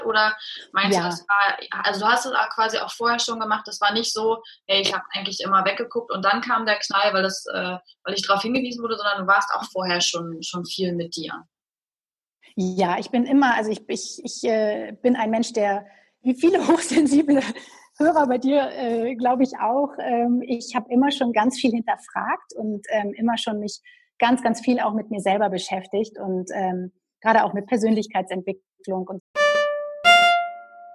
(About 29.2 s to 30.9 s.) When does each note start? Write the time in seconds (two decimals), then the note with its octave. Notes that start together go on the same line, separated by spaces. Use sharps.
29.37 D5
30.05 F5